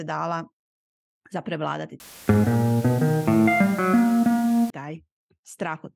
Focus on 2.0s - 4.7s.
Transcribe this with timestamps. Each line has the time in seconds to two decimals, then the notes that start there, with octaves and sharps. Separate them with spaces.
2.29 G#2
2.47 A#2
2.84 B2
3.01 D#3
3.27 A2
3.47 F5
3.60 G3
3.79 F#3
3.94 A#3
4.26 A#3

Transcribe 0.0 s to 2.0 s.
dala za prevladati